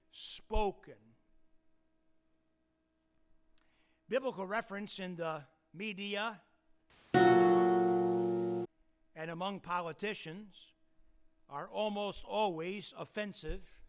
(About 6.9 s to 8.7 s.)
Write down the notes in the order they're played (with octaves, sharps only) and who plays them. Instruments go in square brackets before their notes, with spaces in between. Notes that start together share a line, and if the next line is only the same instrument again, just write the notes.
[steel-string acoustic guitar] A#2 F#3 A4 [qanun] F#4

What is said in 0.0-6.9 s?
spoken. Biblical reference in the media